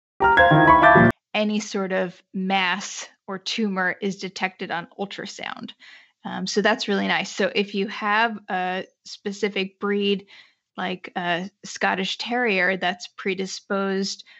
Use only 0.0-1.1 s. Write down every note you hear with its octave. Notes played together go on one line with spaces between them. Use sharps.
G4 A#5 F6
C5 F5 G#6
D#3 E4 F4
E5 B5 C#6
E5 F5 A5 D6 G6 A6
A#2 F3 G3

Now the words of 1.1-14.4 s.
any sort of mass or tumor is detected on ultrasound. Um, so that's really nice. So if you have a specific breed like a Scottish Terrier that's predisposed